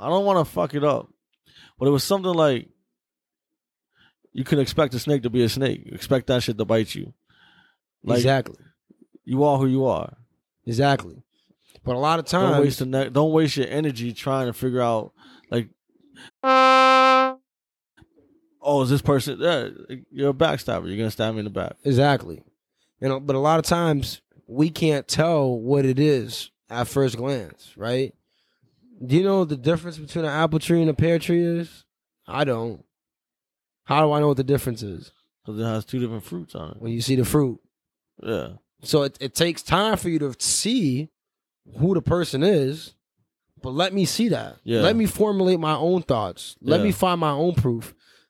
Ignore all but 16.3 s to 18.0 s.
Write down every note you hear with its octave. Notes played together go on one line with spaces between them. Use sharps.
C4